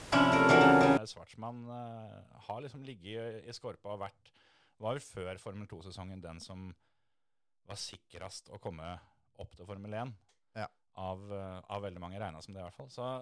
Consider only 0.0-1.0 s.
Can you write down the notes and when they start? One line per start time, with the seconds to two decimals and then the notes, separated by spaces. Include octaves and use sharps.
0.12 C3 F3 C#4 D4 E4
0.32 A3 A#4
0.49 E3 F#3 D4 A#4
0.61 C#3
0.81 C#3 G3